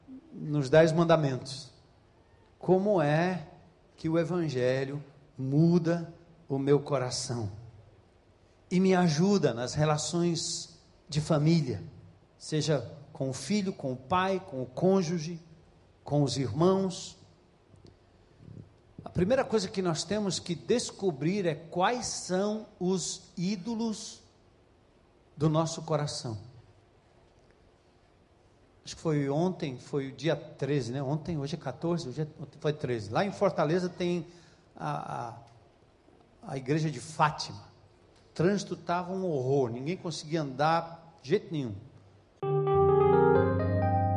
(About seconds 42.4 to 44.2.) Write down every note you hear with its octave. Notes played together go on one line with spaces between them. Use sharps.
D3 G4
G4
F2
G#4
F2 G#4
A#4
G2 C5
D#5
G2
G5